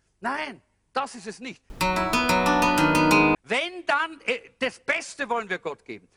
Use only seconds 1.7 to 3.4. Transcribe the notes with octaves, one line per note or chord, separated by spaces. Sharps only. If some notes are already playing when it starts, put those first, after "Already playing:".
F#3
E4
B3
F#3
D4
B3
D#3
B3
G#3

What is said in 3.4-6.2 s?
Wenn dann, äh, das Beste wollen wir Gott geben.